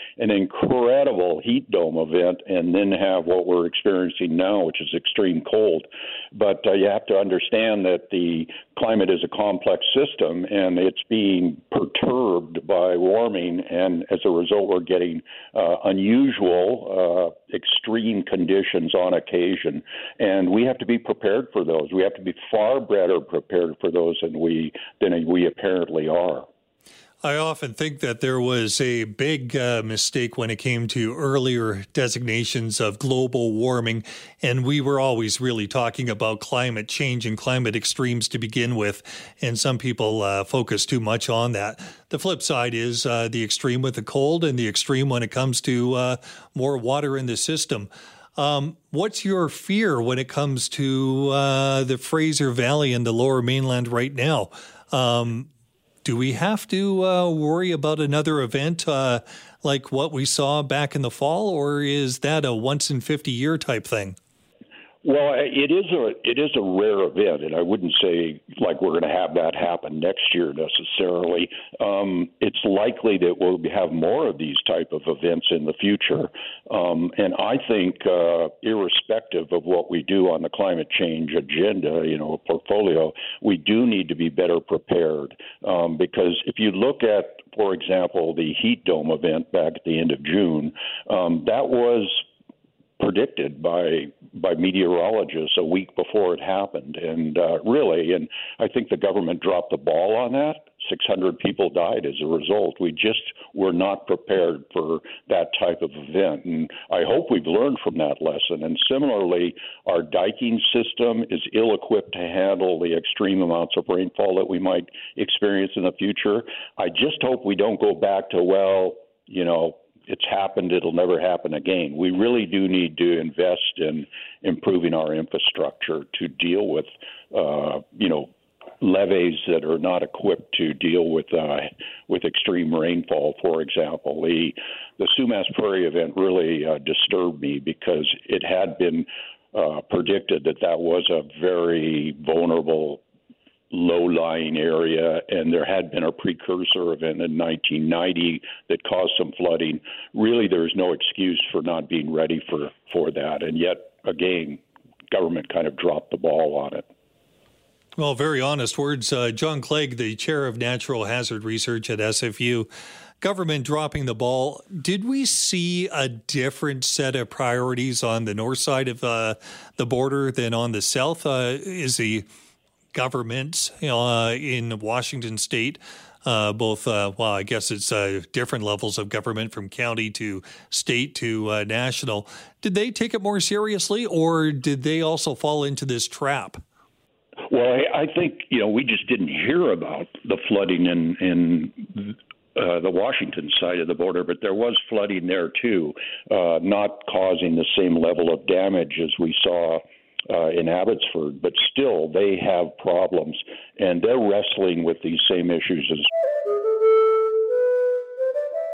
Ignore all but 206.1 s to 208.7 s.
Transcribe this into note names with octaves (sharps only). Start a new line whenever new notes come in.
E5
C5
D5
G#4
A4
A4
B4
C5
D5
E5